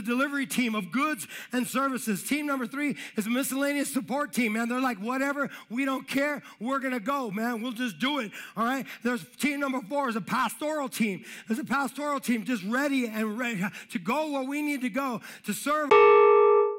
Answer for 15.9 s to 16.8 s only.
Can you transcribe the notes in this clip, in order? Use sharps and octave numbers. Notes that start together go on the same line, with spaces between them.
G#4 A#4 A5 D6